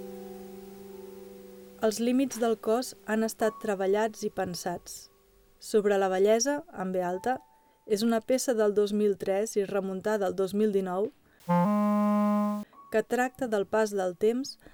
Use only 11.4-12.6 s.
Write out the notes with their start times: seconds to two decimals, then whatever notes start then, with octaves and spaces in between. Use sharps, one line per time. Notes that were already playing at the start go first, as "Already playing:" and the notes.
11.49 F3
11.65 G#3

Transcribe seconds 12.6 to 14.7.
que tracta del pas del temps